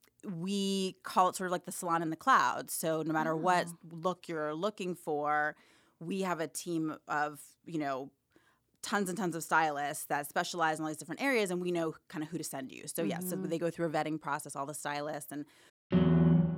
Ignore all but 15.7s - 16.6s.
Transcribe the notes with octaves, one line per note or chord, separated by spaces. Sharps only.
E2 F#3